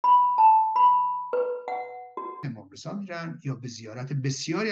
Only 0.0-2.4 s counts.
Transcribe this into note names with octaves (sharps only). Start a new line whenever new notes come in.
B5
A5
B5
B4
F#5
F#4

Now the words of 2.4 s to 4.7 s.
امام رضا میرن یا به زیارت بسیاری